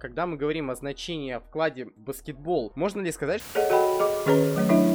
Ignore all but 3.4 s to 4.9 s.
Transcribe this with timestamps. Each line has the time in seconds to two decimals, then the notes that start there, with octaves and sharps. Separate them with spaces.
3.55 G#4 A4 C#5 D#5 F#5
3.70 F#4 A4 D#5 F#5 G5 B5
3.99 G#4 D#5 D6
4.26 D#3 C#4 G#4 B4 C#5 A#5
4.56 F#3 A3 C#5
4.69 F#3 D4 E4 C#5 E5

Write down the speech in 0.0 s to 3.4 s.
когда мы говорим о значении, о вкладе в баскетбол, можно ли сказать,